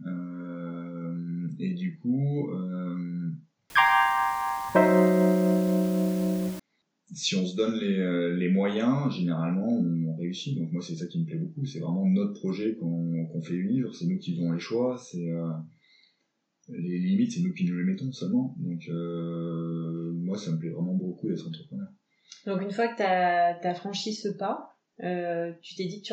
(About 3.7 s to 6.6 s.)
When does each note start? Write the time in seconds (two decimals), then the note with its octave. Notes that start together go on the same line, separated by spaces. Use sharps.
3.76 G5 A#5 C6 D6 G6 G#6
4.75 F#3 D#4 C5 E5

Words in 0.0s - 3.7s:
Euh, et du coup, euh,